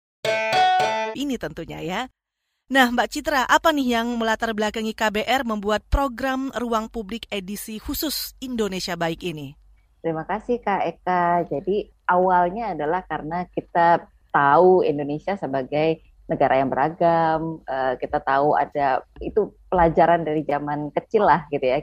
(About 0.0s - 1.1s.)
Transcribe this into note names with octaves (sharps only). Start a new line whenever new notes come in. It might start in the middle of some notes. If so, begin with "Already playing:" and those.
A3
F#4
A3